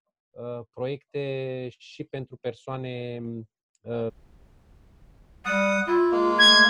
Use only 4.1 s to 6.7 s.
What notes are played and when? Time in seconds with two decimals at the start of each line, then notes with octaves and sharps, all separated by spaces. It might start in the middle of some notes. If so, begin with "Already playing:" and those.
5.45 G3 F#5 D#6
5.87 E4 F4
6.11 G#3 A#3
6.38 A3 G#6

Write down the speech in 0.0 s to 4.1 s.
uh, proiecte și pentru persoane uh,